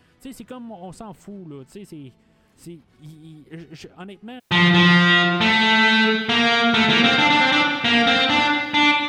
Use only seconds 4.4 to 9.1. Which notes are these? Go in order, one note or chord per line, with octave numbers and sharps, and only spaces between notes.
F3
F3
A3
A#3
A3
A#3
C4
D4
D4
C4
D4
A#3
C4
D4
D4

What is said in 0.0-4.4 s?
Tu sais, c'est comme, on s'en fout, là, tu sais, c'est... c'est- honnêtement,